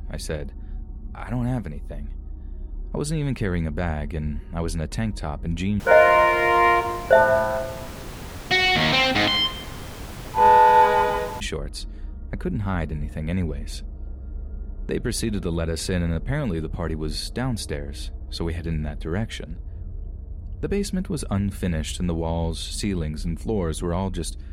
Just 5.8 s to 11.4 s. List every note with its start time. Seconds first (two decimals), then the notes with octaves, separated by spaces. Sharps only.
5.87 F4 A#4 C5 D#5
7.11 A2 C5 E5 A5
8.51 F#4
8.76 D#2
8.92 C4
9.15 G#2
9.28 C6
10.35 G#3 B4 A5